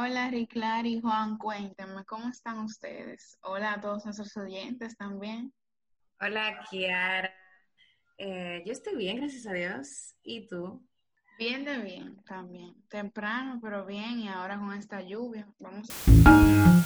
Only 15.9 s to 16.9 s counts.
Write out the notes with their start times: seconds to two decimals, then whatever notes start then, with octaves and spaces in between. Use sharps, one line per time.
16.07 A1 D#2
16.26 G#2 E4 G#5 F6
16.42 G2
16.65 F3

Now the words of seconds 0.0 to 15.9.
hola, Riclar y Juan, cuéntenme, ¿cómo están ustedes? Hola a todos nuestros oyentes también. Hola, Kiara. Eh, yo estoy bien, gracias a Dios. ¿Y tú? Bien de bien también. Temprano, pero bien. Y ahora con esta lluvia. Vamos